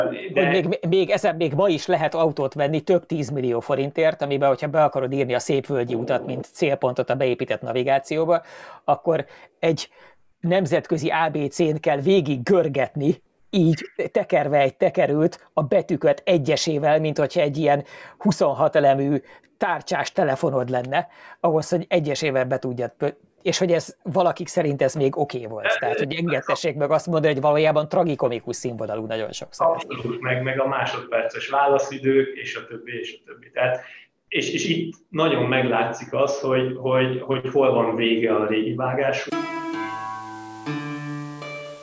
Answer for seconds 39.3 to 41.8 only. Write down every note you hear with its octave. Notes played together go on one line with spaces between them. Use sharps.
E4
A2
D3
D5